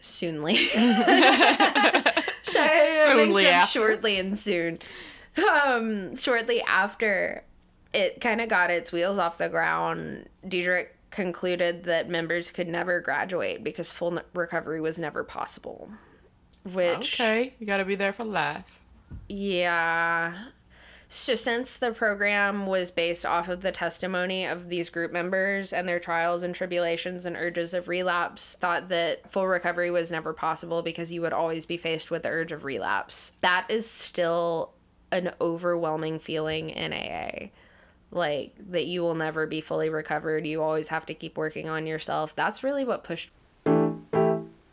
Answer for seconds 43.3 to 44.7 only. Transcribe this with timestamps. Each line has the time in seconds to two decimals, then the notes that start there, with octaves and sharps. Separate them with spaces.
43.66 E3 A3 D4 G4
44.13 E3 A3 E4 G4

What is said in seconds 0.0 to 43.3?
soonly, Soonly after. shortly and soon, um, shortly after it kind of got its wheels off the ground, Dederich concluded that members could never graduate because full recovery was never possible. Which, Okay, you gotta be there for life. yeah. So, since the program was based off of the testimony of these group members and their trials and tribulations and urges of relapse, thought that full recovery was never possible because you would always be faced with the urge of relapse. That is still an overwhelming feeling in AA. Like, that you will never be fully recovered. You always have to keep working on yourself. That's really what pushed